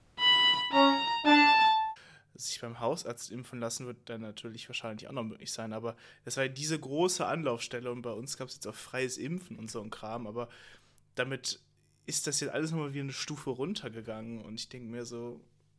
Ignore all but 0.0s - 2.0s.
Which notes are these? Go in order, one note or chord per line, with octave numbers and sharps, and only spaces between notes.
B5
C#4 A#5
D4 A5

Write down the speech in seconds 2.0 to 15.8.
sich beim Hausarzt impfen lassen, wird dann natürlich wahrscheinlich auch noch möglich sein. Aber das war diese große Anlaufstelle und bei uns gab es jetzt auch freies Impfen und so ein Kram. Aber damit ist das jetzt alles nochmal wie eine Stufe runtergegangen und ich denke mir so,